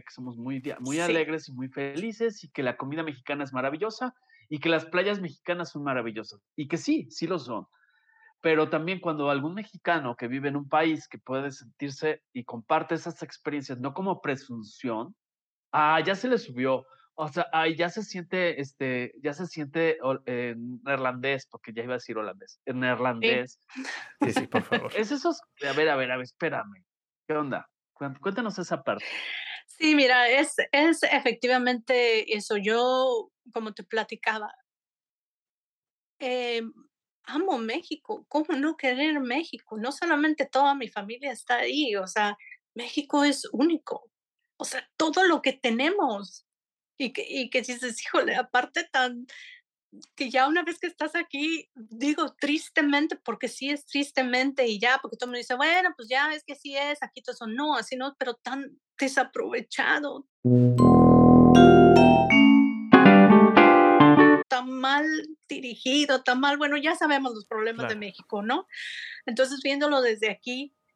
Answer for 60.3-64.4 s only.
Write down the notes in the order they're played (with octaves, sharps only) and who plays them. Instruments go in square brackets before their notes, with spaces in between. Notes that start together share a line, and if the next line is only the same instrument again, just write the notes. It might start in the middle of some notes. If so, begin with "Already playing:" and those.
[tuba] B2
[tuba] E1 [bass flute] B3 [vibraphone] C6
[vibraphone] F4 G4 F5
E5 G5 A#5
A3 C#4
[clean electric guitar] C4 F#4 G#4
G3 D4 B4 D5 F5
G#3 A3 G4
D4 F4 G4 G#4 B4 C5
D3 D4 C6
D4 F#4 A4